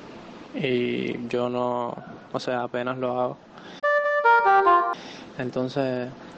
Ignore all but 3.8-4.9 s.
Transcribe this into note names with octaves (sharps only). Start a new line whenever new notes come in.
D5
D5
A#4
G4
F4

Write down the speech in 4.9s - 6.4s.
Entonces